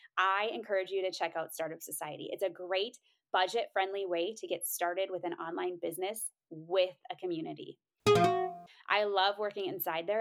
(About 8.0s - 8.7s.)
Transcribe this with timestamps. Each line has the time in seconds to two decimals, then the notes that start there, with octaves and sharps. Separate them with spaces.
8.07 G#4
8.15 F3
8.24 F#4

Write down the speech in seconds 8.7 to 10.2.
I love working inside there.